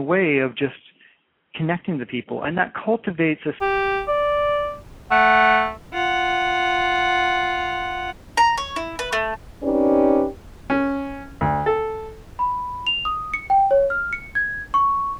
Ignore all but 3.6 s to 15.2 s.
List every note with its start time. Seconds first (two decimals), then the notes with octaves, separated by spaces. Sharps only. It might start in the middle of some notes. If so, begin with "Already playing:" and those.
3.62 G4
4.08 D5
5.11 A3 F#5
5.93 F4 F#5
8.37 A#5
8.57 C#5
8.76 E4
8.99 B4
9.12 A3
9.63 C4 C#4 D#4 G4 B4 D5
10.70 C#4
11.41 D2
11.66 A4
12.39 B5
12.87 F7
13.05 D#6
13.34 C#7
13.50 G5
13.71 C#5
13.90 F6
14.13 C#7
14.35 G#6
14.74 C#6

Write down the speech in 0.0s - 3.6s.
way of just connecting to people. And that cultivates a